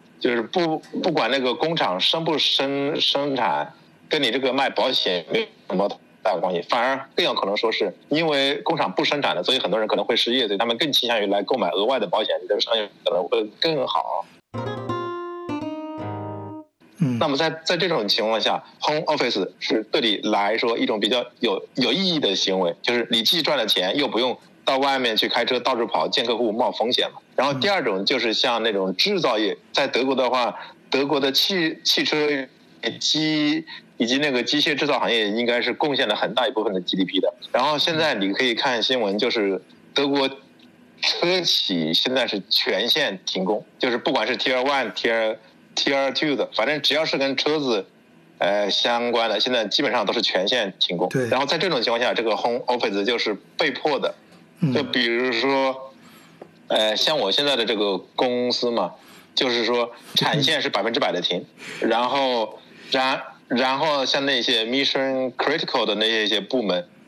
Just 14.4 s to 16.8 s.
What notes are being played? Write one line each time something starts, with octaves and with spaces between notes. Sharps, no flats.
A#2 G3 C4 A#4
G#4
G4
F4
D4
D#4
G#2 D#3 G3